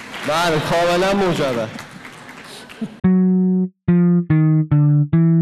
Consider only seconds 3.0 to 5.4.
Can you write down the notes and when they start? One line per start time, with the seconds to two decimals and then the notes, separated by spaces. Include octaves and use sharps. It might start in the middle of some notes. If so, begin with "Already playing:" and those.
3.04 F#3
3.88 F3
4.30 D#3
4.72 D3
5.13 E3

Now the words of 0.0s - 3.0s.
بله کاملا مجرد.